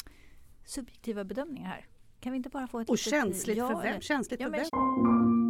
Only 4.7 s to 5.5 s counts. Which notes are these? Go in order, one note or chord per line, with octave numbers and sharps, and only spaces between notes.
C4 C6
A#2
D6
A#2